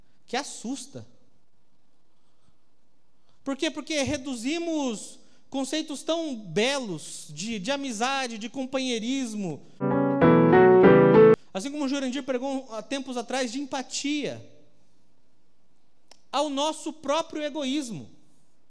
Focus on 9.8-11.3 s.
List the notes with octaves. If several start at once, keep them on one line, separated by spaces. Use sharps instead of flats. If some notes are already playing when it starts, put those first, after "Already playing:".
Already playing: C#3 G3 B3
C#4
B2 E3 F#3 A3 E4
F#3 F#4
C#3 E3 G3 B3 G4
A3 A4